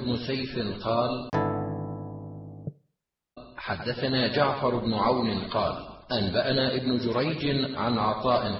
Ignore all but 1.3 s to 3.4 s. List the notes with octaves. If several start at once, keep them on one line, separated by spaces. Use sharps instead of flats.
G#1 D3 B3 E4 A4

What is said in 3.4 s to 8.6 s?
حدثنا جعفر بن عون قال أنبأنا ابن جريج عن عطاء